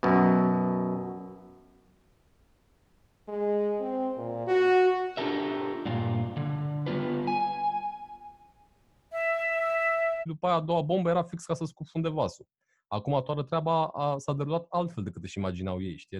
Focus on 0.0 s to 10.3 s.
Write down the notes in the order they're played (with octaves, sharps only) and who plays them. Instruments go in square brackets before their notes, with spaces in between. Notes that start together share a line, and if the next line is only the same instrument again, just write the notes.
[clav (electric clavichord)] F#2 B2
[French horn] G#3
C4
A#2
F#4
[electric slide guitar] D4 F4 G4 A4 A#4 E5
G2 A#2 F4
D3
G3 B3 F4 B4
G#5
[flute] E5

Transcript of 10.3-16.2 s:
după aia a doua bombă era fix ca să scufunde vasul. Acum toată treaba a, s-a derulat altfel decât își imaginau ei, știi?